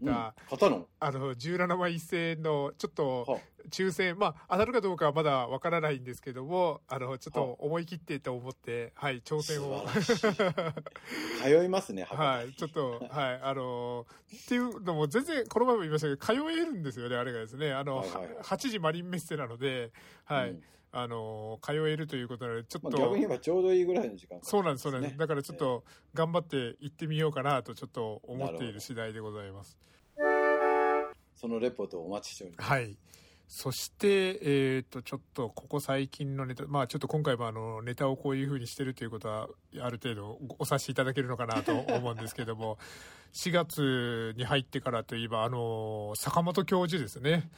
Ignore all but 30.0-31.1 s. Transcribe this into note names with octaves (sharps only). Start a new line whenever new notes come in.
D4 F#4 A4 D5
D4 F#4 A4 G#5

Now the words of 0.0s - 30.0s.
た、買ったの？あの、17万1000円の、ちょっとは、抽選、まあ、当たるかどうかはまだわからないんですけども、あの、ちょっと思い切ってと思って、はい、挑戦を。通いますね、 はい、ちょっと、はい、あのっていうのも全然、この前も言いましたけど、通えるんですよね、あれがですね。あの、はいはいはい8時マリンメッセなので、はい、うんあの通えるということなので、ちょっと、まあ、逆に言えばちょうどいいぐらいの時間そうなんです、そうなんです。ねだからちょっと、頑張って行ってみようかなと、ちょっと思っている次第でございます。